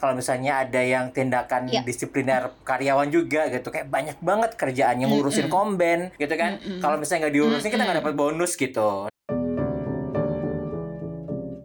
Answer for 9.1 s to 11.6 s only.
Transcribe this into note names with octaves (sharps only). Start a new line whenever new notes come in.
E2 B2 G#3 D5
E1 D2 C3 D5
E1 D2 C3
E1 D#2 D3 D5
E1 D#2 D3
C#2 C#3 E3 G#3
C#2 C#3 E3 G#3
C#2 C3 F3 G#3 D5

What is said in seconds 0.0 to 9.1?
Kalau misalnya ada yang tindakan Ya. disipliner karyawan juga gitu, kayak banyak banget kerjaannya ngurusin komben gitu kan. Kalau misalnya nggak diurusin kita nggak dapat bonus gitu.